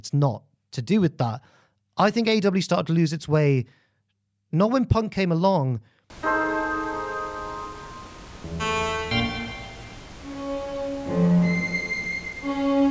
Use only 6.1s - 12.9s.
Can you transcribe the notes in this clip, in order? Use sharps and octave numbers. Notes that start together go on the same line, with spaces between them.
D#4 G#4 A4 C5
E2
A3
A#1 A#2 F5 G5 C6
C#4
F2
C7
C#4